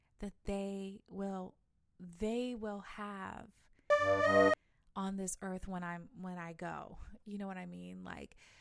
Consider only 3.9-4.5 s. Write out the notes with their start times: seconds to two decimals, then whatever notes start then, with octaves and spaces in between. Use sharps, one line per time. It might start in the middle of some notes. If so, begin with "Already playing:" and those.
Already playing: D5
4.00 G2
4.22 G2 D#5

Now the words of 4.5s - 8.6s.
on this earth when I'm when I go. You know what I mean? Like